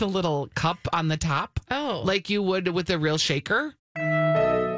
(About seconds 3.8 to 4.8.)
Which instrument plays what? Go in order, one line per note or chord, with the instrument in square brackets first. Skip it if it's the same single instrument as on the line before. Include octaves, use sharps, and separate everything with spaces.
[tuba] D#3 [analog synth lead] E5
[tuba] B1 [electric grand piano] A4 D#5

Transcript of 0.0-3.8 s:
the little cup on the top. Oh. Like you would with a real shaker.